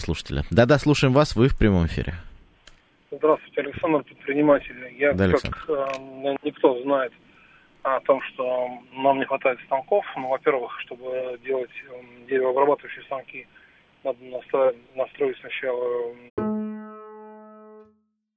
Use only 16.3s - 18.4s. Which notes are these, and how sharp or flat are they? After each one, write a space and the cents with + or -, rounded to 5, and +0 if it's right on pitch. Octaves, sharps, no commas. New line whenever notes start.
A3 -45